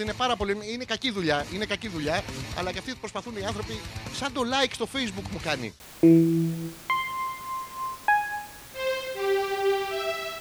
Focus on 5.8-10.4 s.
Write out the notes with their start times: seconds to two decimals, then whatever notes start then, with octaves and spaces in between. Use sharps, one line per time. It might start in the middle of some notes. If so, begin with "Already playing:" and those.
6.03 E3
6.90 C6
8.08 G#5
8.73 C5
9.14 G4
9.55 G4
9.89 E5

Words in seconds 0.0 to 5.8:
Είναι πάρα πολύ. Είναι κακή δουλειά. Είναι κακή δουλειά. Αλλά και αυτοί προσπαθούν οι άνθρωποι. Σαν το like στο facebook μου κάνει.